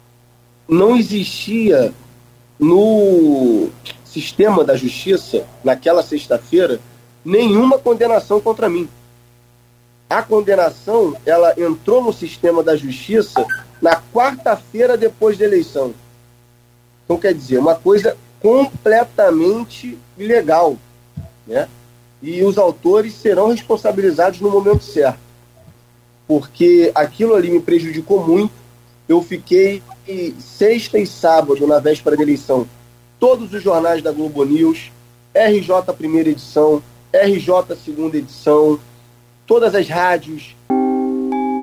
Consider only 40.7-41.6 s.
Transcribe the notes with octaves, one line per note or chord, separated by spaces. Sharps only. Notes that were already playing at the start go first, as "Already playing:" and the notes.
Already playing: C4 D#4 G4 G5
G#5